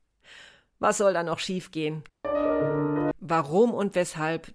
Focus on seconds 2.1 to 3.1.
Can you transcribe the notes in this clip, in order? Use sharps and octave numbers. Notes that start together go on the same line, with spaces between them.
D4 D5
D#5
A#4 D5
D3
F4 B4 D#5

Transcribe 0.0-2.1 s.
was soll da noch schiefgehen?